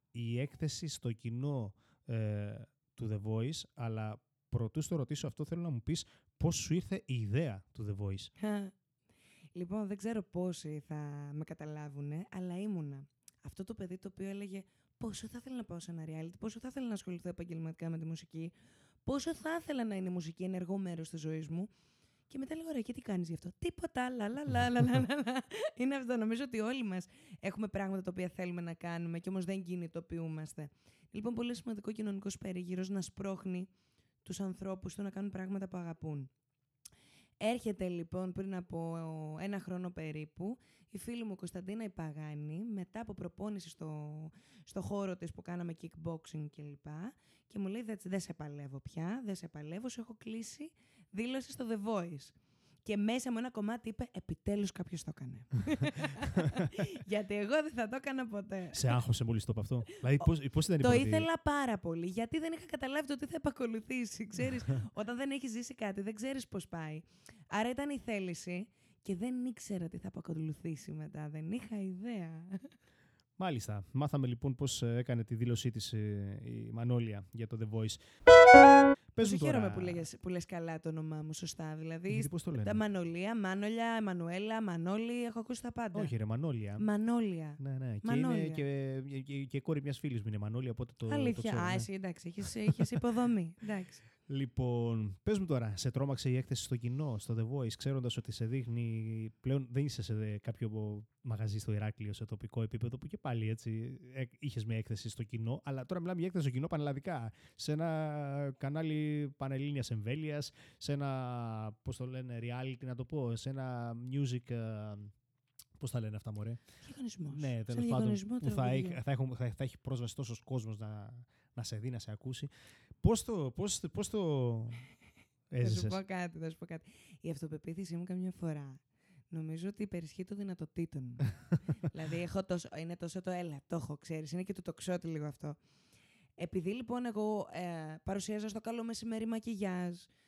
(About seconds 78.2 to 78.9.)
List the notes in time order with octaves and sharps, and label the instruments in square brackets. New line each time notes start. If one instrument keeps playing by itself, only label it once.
[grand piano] B4 [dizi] E5
[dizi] F#5
[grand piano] C#4
[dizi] G#5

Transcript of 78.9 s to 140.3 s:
Πες Πόσο μου τώρα... χαίρομαι που, λέγες, που λες καλά το όνομά μου, σωστά. Δηλαδή, Γιατί πώς το λένε; τα Μανολία, Μάνολια, Εμμανουέλα, Μανώλη, έχω ακούσει τα πάντα. Όχι ρε, Μανώλια. Μανόλια. Ναι, ναι. Και Μανώλια. είναι και, και, και κόρη μιας φίλης μου είναι Μανώλια, οπότε το. το Αλήθεια. ξέρω, Α, ναι. εσύ εντάξει, έχεις, έχεις υποδομή. εντάξει. Λοιπόν, πες μου τώρα, σε τρόμαξε η έκθεση στο κοινό, στο The Voice, ξέροντας ότι σε δείχνει. Πλέον δεν είσαι σε κάποιο μαγαζί στο Ηράκλειο, σε τοπικό επίπεδο, που και πάλι έτσι είχες μια έκθεση στο κοινό. Αλλά τώρα μιλάμε για έκθεση στο κοινό πανελλαδικά. Σε ένα κανάλι πανελλήνιας εμβέλειας, σε ένα. Πώς το λένε, reality να το πω, σε ένα music. Πώς τα λένε αυτά, μωρέ; Διαγωνισμός. Ναι, Σαν τέλος πάντων. διαγωνισμό Που θα τραγουδιού. έχει, θα, έχουν- θα, θα έχει πρόσβαση τόσο κόσμος να, να σε δει, να σε ακούσει. Πώς το, πώς, πώς το Θα σου έζησες; πω κάτι, θα σου πω κάτι. Η αυτοπεποίθησή μου καμιά φορά νομίζω ότι υπερισχύει των δυνατοτήτων μου. δηλαδή έχω τόσο, είναι τόσο το έλα, το έχω, ξέρεις, είναι και το τοξότη λίγο αυτό. Επειδή λοιπόν εγώ ε, παρουσιάζω στο καλό μεσημέρι μακιγιάζ,